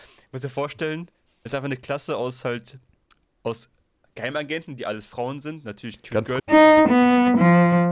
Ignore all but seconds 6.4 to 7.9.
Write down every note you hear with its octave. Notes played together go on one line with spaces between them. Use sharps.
D#4
B3
F3